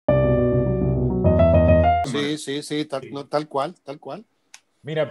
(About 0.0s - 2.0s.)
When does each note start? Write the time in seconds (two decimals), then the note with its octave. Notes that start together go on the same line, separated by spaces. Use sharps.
0.08 C2 D5
0.23 B2
0.37 B2
0.52 C2
0.66 F#3
0.81 C2
0.96 B2
1.10 F#3
1.24 E2 D#5
1.39 E2 E5
1.54 E2 D#5
1.68 E2 D#5
1.84 F5